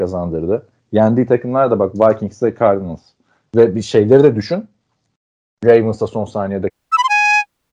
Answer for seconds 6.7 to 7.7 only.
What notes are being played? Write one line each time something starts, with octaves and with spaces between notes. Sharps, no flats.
E6
B5
C6
G#5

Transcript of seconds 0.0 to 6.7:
kazandırdı. Yendiği takımlar da bak Vikings ve Cardinals. Ve bir şeyleri de düşün. Ravens'a son saniyede